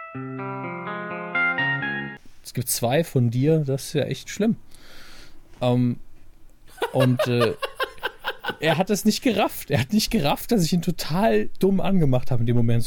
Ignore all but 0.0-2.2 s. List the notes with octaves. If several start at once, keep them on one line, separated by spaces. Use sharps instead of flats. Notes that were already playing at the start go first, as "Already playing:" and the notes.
Already playing: E5
C3
G3
F3
G#3
F3
C4 F5
C#3 A#5
C#2 G#5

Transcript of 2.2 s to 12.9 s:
es gibt zwei von dir, das ist ja echt schlimm. Ähm, und äh, er hat es nicht gerafft. Er hat nicht gerafft, dass ich ihn total dumm angemacht habe in dem Moment.